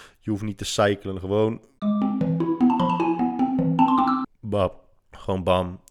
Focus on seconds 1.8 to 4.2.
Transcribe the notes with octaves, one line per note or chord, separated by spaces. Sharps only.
G#3 D6
C4
E3
E4
B3
A5
F3 B5
A5
E4 G#5
B3
C4
E3
C4 A5
C6
C4 D6
E6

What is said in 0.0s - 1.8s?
Je hoeft niet te cyclen. Gewoon,